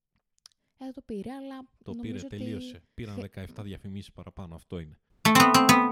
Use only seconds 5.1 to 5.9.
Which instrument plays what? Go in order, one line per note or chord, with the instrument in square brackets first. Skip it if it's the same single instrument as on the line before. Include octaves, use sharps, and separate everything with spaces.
[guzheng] A3
B3 C4
C4
B3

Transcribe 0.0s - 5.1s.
Ε, το πήρε, αλλά Το νομίζω πήρε, ότι τελείωσε. Πήραν χρε- 17 διαφημίσεις παραπάνω. Αυτό είναι.